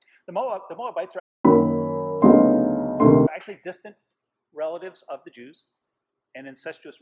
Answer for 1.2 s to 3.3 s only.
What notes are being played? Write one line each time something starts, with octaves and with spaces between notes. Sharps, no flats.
F#2 D#3 F#3 A#3 B5
D2 C#3 F#3 B3 D#4 C6
D2 C3 D#3 C6